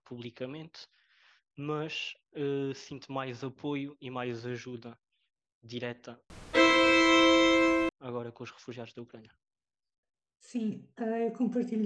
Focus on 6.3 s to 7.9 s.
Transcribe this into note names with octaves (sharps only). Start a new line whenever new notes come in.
E4 C5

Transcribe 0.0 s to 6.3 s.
publicamente mas uh, sinto mais apoio e mais ajuda direta